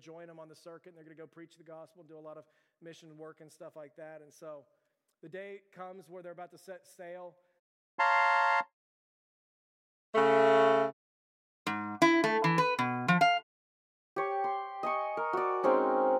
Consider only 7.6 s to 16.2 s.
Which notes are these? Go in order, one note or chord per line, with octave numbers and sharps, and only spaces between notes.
C#5 F5 A5 A#5 C6
C#3 A3
G#2
E4
A3
E3
B4
B2
F3
F5
G4 C#5
C6
D#5 G#5 C#6
A#4
F#4 D5
G#3 C4 C#4 D#4